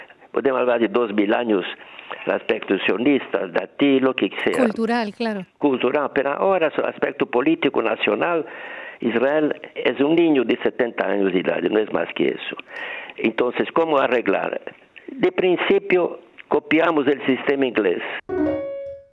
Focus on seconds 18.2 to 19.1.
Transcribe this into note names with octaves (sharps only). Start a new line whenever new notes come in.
F#4
D#4
C#5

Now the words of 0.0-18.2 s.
Podemos hablar de dos mil años, el aspecto sionista, de lo que sea. Cultural, claro. Cultural, pero ahora el aspecto político nacional Israel es un niño de 70 años de edad, no es más que eso. Entonces, ¿cómo arreglar? De principio, copiamos el sistema inglés.